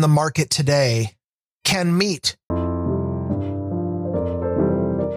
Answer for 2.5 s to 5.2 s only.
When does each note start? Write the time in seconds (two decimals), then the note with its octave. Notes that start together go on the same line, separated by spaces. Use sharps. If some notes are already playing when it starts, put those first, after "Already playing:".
Already playing: F2 E4
2.86 C3 G3
3.29 G2
3.71 F3
4.05 C5
4.14 F2 A#4 D5
4.42 A4 C5
4.56 C3 E3 G3
4.70 A4 C5
4.99 A#4 D5